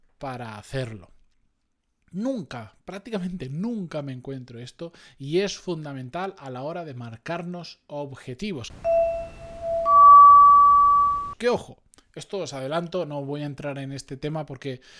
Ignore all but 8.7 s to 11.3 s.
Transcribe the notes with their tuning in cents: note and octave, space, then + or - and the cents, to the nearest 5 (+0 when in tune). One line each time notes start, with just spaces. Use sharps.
E5 +25
D6 -40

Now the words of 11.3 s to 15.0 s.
Que ojo, esto os adelanto, no voy a entrar en este tema porque